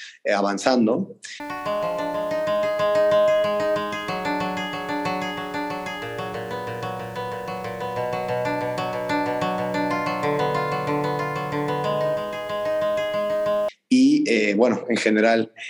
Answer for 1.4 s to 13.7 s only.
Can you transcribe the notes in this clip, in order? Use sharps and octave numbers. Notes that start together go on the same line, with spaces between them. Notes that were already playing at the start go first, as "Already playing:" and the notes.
Already playing: D4
F#4
G#3
F3
D4
G#3
D#4
G#3
G#4
G#3
D#4
G#3
G#4
G#3
D#4
G#3
G#4
F#3
D4
F#3
G#4
F#3
D4
F#3
G#4
F#3
D4
F#3
G#4
A#2
F#3
A#2
B3
A#2
F#3
A#2
B3
A#2
F#3
A#2
B3
B2
F#3
B2
D4
B2
F#3
B2
D4
B2
F#3
B2
D4
F4
F#3
D3
B3
F4
F#3
D3
B3
F4
F#3
D3
B3
G#3
D#4
G#3
G#4
G#3
D#4
G#3
G#4
G#3
D#4
G#3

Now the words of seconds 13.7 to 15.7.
Y bueno, en general,